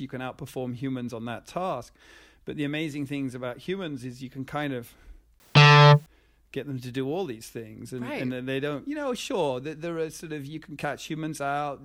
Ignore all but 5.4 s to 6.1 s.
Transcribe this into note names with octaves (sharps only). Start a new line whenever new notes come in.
D3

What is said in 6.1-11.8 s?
get them to do all these things and, Right. and they don't you know sure there are sort of you can catch humans out